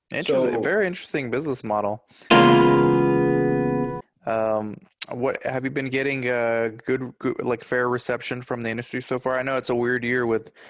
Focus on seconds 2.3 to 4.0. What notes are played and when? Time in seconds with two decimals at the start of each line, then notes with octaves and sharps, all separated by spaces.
2.31 C#3 E3 G#3 A#3 B3 F4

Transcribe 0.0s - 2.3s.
Interesting. So- very interesting business model.